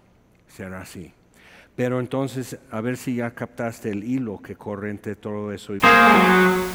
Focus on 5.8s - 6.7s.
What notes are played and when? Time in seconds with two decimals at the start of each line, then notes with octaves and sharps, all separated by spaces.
5.83 A#3 G#4 C5
6.06 G#3
6.15 F#3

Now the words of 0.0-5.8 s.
ser así. Pero entonces, a ver si ya captaste el hilo que corre entre todo eso y